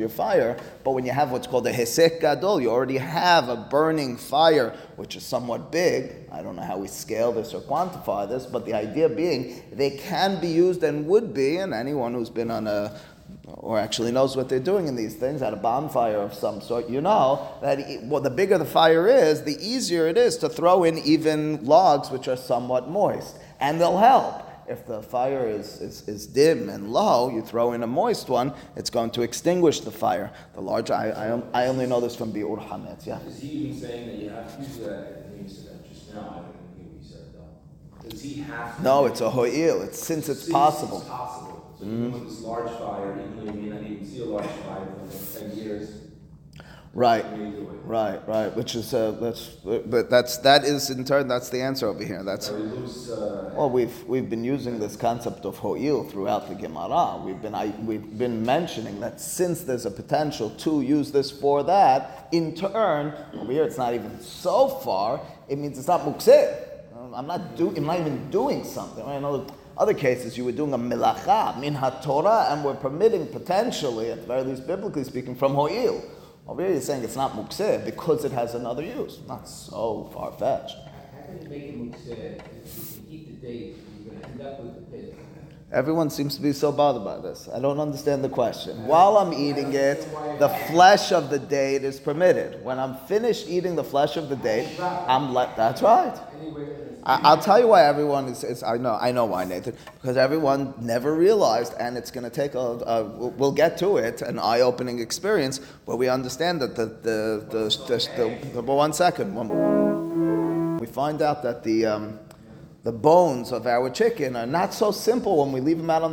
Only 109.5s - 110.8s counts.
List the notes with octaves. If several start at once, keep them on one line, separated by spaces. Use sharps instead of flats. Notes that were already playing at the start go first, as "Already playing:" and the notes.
Already playing: C#2 C#3 E3 G#3 E4
E3 E4
C5
A4
G#4
F#4
E3 E4